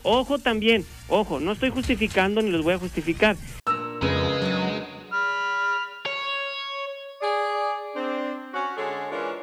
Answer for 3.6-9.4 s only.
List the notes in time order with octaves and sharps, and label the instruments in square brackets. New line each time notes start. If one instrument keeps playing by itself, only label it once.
[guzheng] A#2 D4 A#5 [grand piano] E6
[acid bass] F2 [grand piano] C#3 [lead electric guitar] G#3 [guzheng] B3 A#4 B4
[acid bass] F#3 [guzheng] D4 D5 G#5
[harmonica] B5 F6
[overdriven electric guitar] C#5
[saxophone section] G#4 D5
C4 D4
C#4 F#4
D3 G#3 C#4 G#4 A4
E3 G#3 C#4 D4 F4 A#4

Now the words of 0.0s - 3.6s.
Ojo también, ojo, no estoy justificando ni los voy a justificar.